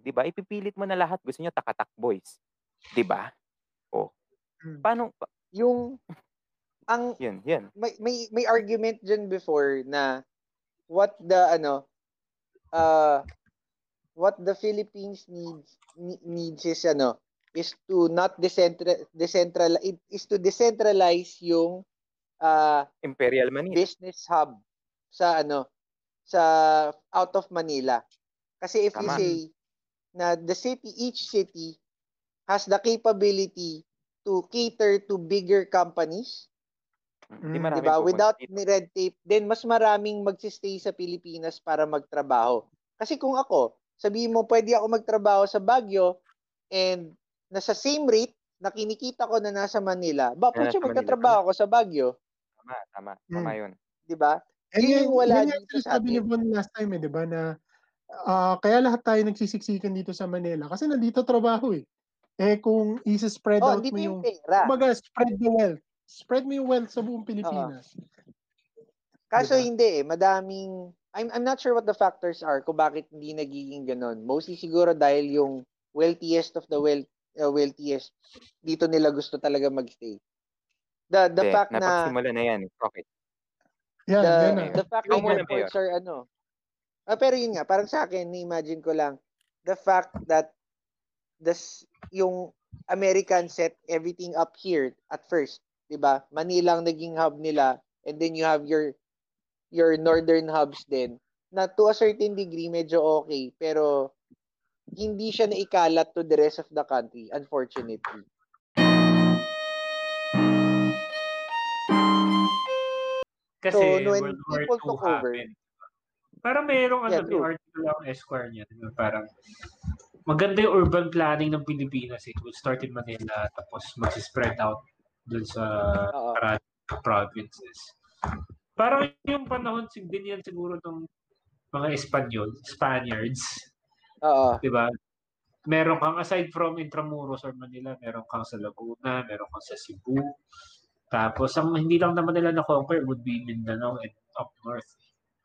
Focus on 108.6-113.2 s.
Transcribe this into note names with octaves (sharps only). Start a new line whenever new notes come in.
A#2 F3 C4 D#4 D#5
D#5
C3 G3 D#4
D#5
A#5
G3 D#4 G4 C6
C6
C5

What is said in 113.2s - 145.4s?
Kasi So, when World War people II took over- happened. Parang merong Yeah, ano, may article lang Esquire niya. diba? Parang maganda yung urban planning ng Pilipinas. It will start in Manila tapos mag-spread out dun sa maraming provinces. Parang yung panahon sig- din yan siguro ng mga Espanyol, Spaniards, Oo. di ba? Meron kang, aside from Intramuros or Manila, meron kang sa Laguna, meron kang sa Cebu. Tapos, ang hindi lang naman nila na-conquer would be Mindanao and up north.